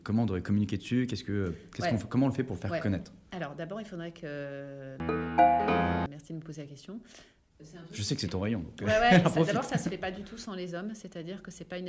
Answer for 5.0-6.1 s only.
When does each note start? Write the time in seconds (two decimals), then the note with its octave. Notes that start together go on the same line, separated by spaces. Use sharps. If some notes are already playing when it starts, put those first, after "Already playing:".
Already playing: E2 E3
5.09 A4
5.38 C5 F5 G#5
5.59 G#3
5.68 F2 F3 A4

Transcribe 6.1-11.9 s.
Merci de me poser la question. Un Je sais que c'est ton rayon. donc, Ouais, ouais, ça- profite. d'abord, ça se fait pas du tout sans les hommes, c'est-à-dire que c'est pas une